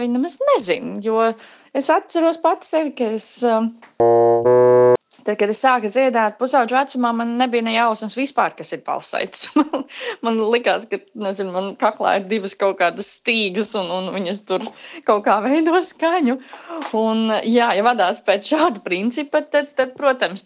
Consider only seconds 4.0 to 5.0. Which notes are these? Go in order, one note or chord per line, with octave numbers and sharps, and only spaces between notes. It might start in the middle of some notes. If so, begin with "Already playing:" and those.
Already playing: A#2
B2